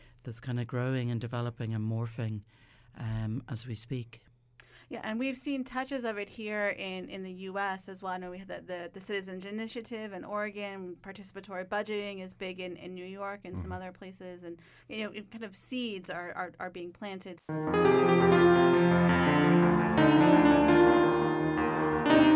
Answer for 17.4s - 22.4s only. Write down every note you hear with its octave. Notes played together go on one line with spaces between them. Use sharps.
D#3
F2
G#4
C3 G4
F3
G4
F2 G4
F4
F2
C3
F3
F2
F2
D3
F3
D2
D2
D3 D#4
F3
D4
D2
D4
D2
D#3 F4
D#2
D#3
D#2
D#3
D#2
D#3
D#2
D4
C3 D#4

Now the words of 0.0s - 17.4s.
that's kind of growing and developing and morphing um, as we speak. Yeah, and we've seen touches of it here in, in the U.S. as well. I know we had the, the, the Citizens Initiative in Oregon. Participatory budgeting is big in, in New York and mm-hmm. some other places. And, you know, kind of seeds are, are, are being planted.